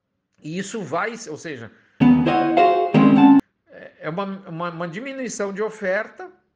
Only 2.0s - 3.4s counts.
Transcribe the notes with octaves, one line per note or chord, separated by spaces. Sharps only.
D#2 B3
E4 C5 C#5 D#5 F5 F#5
F#4 G#4 C5 F5
D#3 G3 G#3 A#3 C4 C#4
C4 C#4 F#5 A5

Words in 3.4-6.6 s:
é, é uma, uma, uma diminuição de oferta